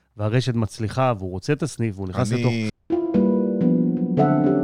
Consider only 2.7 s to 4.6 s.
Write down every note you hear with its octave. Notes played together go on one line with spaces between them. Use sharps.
E4 F4
G3 A#3 B4
F3 B3 D4
F#3
D3 C4 A4 E5 F#5
C#4 G4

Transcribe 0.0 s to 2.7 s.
והרשת מצליחה, והוא רוצה את הסניף, והוא נכנס אני, לתוך...